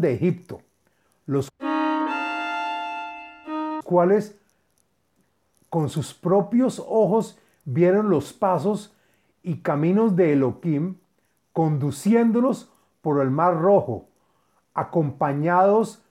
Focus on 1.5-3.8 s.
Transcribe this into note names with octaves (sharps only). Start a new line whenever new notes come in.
C#4 D#4
F5 A5
D#4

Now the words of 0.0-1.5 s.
de Egipto, los